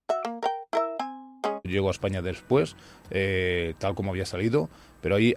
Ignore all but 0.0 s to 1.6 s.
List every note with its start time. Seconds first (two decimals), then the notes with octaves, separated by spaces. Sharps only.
0.09 F#4 E5
0.25 A#3
0.43 A#4 F5 G5
0.73 E4 A#4 E5
0.99 C4 G#5
1.44 G#3 C#4 G#4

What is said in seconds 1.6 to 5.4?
llegó a España después, eh, tal como había salido. Pero hay,